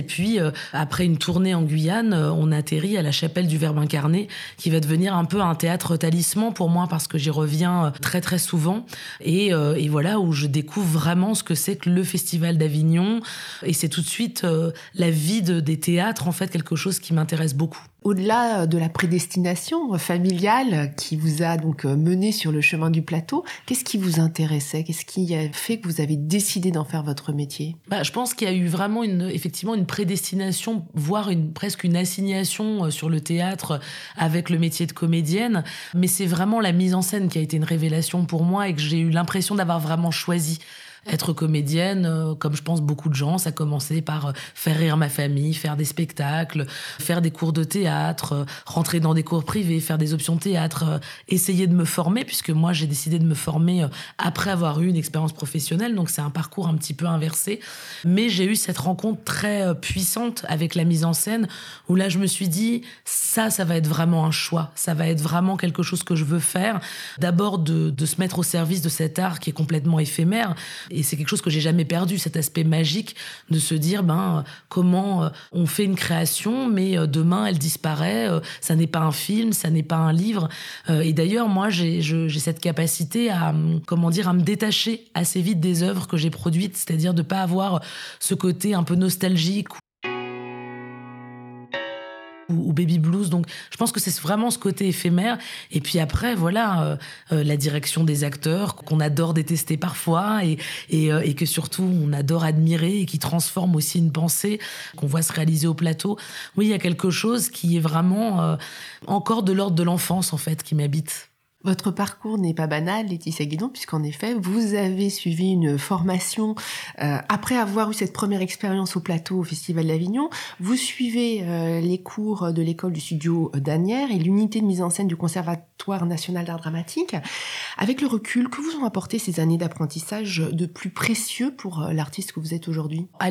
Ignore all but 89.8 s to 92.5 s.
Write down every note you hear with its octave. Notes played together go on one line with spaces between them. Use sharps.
B2 C#4 F#4 G#4
E4 G4 C#5 A#5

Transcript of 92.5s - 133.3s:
ou, baby blues. Donc, je pense que c'est vraiment ce côté éphémère. Et puis après, voilà, la direction des acteurs qu'on adore détester parfois et, et, et que surtout on adore admirer et qui transforme forme aussi une pensée qu'on voit se réaliser au plateau. Oui, il y a quelque chose qui est vraiment euh, encore de l'ordre de l'enfance, en fait, qui m'habite. Votre parcours n'est pas banal, Laetitia Guidon, puisqu'en effet, vous avez suivi une formation euh, après avoir eu cette première expérience au plateau au Festival d'Avignon. Vous suivez euh, les cours de l'école du studio Danière et l'unité de mise en scène du Conservatoire national d'art dramatique. Avec le recul, que vous ont apporté ces années d'apprentissage de plus précieux pour euh, l'artiste que vous êtes aujourd'hui? À